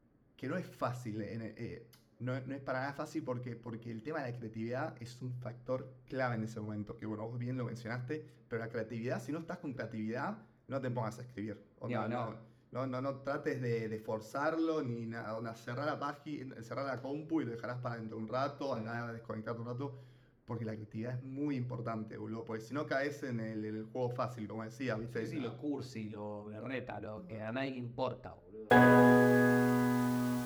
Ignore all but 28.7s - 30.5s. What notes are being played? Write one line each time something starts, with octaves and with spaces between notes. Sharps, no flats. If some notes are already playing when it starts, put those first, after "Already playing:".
B2 B3 G#4 G#6